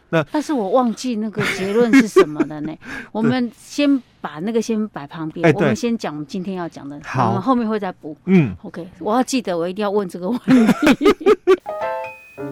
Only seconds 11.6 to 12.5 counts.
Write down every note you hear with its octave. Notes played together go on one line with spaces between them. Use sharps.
D#5 G#5
C5 E5 A5
D#7
C#3 D4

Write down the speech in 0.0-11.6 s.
那但是我忘记那个结论是什么了呢？我们先把那个先摆旁边，我们先讲我们今天要讲的，好，我们后面会再补。嗯，OK，我要记得，我一定要问这个问题。